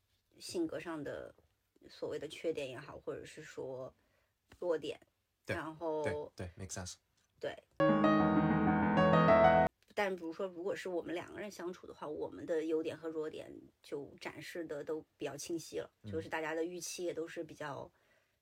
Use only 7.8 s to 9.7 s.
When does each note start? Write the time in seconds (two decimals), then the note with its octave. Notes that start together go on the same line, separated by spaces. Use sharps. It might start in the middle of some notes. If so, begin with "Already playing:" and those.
Already playing: D#3 C#5
7.89 G#3
8.04 D#3 D#5
8.20 E2
8.36 D#3
8.50 G#3
8.67 E2
8.82 E2
8.97 E2 C#5
9.13 E2 D#5
9.28 E2 E5
9.44 F#5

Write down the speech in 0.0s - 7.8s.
性格上的所谓的缺点也好，或者是说弱点。对然后对对，make sense。对，